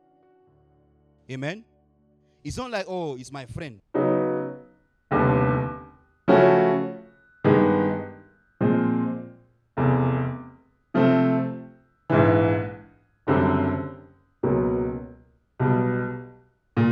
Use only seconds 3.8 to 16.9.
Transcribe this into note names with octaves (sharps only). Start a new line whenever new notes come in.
C#3 F#3 B3 D#4
F1 D#2 D3 G3 B3
C#3 F3 A3 C#4 F#4
G2 D#3 G#3 B3
A#2 F3 G#3 C4
F1 E2 C3
C3 F3 A3 C4
A#1 G#2 E3
F#1 F#2 D3 G3 C4
C#2 B2 F#3 A#3
B1 B2 G3
A#2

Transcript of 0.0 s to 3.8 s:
Amen. It's not like, oh, it's my friend.